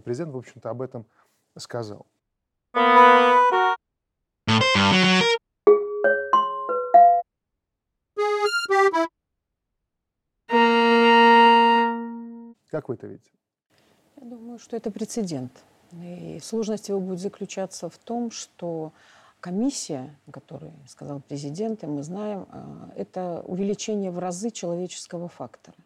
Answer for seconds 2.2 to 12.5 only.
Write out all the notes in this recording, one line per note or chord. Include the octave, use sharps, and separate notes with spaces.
A#3 B3
B4
F#4 A#4
A2
C5
G2
F#3
F#3
A#4
G#4
C#5
C6
B4
F5
G#4
F6
G4
E4
A#3 A#5